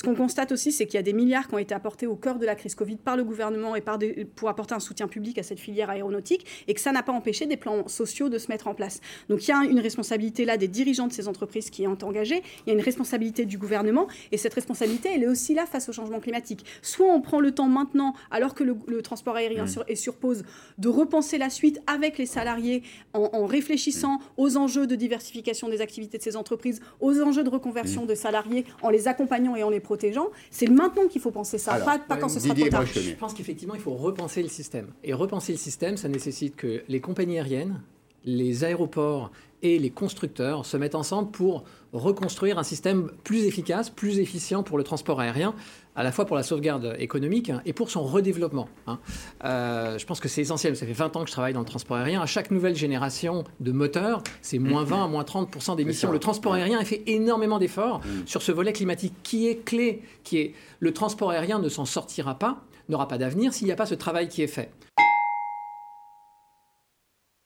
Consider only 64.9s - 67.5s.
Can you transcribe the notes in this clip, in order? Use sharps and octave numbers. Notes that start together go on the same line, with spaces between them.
G#5 A#5 C7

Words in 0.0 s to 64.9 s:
qu'on constate aussi, c'est qu'il y a des milliards qui ont été apportés au cœur de la crise Covid par le gouvernement et par des, pour apporter un soutien public à cette filière aéronautique et que ça n'a pas empêché des plans sociaux de se mettre en place. Donc il y a une responsabilité là des dirigeants de ces entreprises qui ont engagé, il y a une responsabilité du gouvernement et cette responsabilité, elle est aussi là face au changement climatique. Soit on prend le temps maintenant, alors que le, transport aérien est sur pause, de repenser la suite avec les salariés en, réfléchissant aux enjeux de diversification des activités de ces entreprises, aux enjeux de reconversion mm. de salariés, en les accompagnant et en les protégeant. C'est maintenant qu'il faut penser ça, pas, quand ce sera trop tard. Je pense qu'effectivement, il faut repenser le système. Et repenser le système, ça nécessite que les compagnies aériennes les aéroports et les constructeurs se mettent ensemble pour reconstruire un système plus efficace, plus efficient pour le transport aérien, à la fois pour la sauvegarde économique et pour son redéveloppement. Hein. Euh, je pense que c'est essentiel. Ça fait 20 ans que je travaille dans le transport aérien. À chaque nouvelle génération de moteurs, c'est moins 20 à moins 30 d'émissions. Le transport aérien a fait énormément d'efforts mm. sur ce volet climatique qui est clé, qui est le transport aérien ne s'en sortira pas, n'aura pas d'avenir s'il n'y a pas ce travail qui est fait.